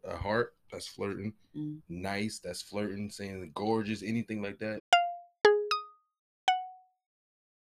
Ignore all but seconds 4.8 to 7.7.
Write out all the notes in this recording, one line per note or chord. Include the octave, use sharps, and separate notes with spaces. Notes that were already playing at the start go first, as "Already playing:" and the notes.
F5
G#4
D#6
F#5